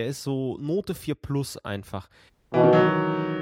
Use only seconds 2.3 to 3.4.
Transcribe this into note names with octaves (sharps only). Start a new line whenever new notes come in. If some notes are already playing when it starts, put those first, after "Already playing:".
B2 E3
D#3
F#3